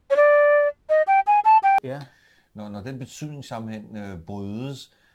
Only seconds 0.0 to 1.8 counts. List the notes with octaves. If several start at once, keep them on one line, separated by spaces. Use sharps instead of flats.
C#5
D5
D#5
G5
G#5
A5
G5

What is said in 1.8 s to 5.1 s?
ja, Når, når den betydningssammenhæng øh, brydes,